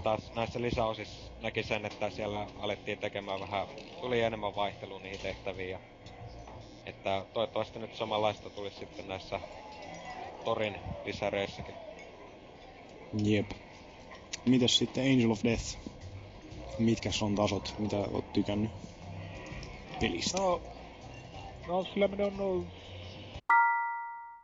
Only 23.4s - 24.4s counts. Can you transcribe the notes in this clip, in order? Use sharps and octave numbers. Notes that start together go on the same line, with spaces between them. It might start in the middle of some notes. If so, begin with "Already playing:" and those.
A#5 D6 F6 B6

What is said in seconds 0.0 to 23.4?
taas näissä lisäosissa näki sen, että siellä alettiin tekemään vähän, tuli enemmän vaihtelua niihin tehtäviin ja että toivottavasti nyt samanlaista tulisi sitten näissä Torin lisäreissäkin. Jep. Mitäs sitten Angel of Death? Mitkäs on tasot, mitä oot tykännyt pelistä? No, no sillä minun on